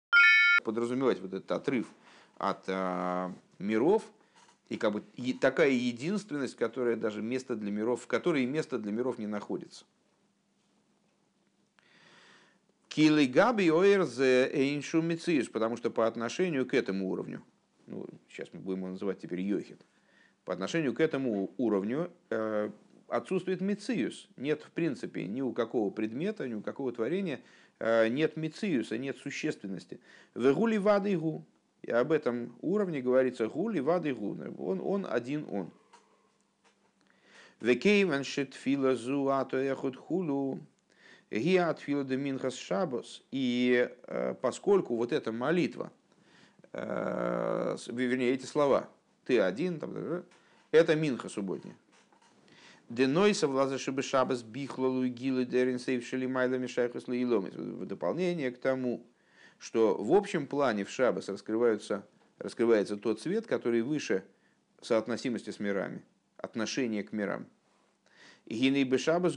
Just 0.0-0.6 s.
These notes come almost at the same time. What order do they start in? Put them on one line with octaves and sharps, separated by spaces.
F6 C#7 D#7 A6